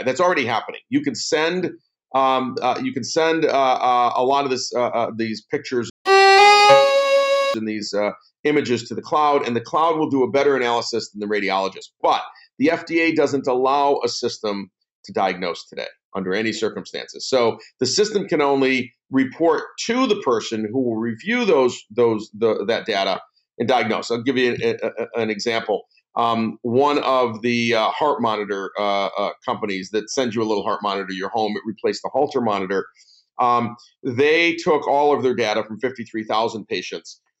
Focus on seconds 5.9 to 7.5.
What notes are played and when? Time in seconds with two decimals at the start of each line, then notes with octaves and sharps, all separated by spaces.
6.08 G4
6.38 G#4
6.69 C#5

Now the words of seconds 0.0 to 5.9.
That's already happening. You can send um, uh, you can send uh, uh, a lot of this uh, uh, these pictures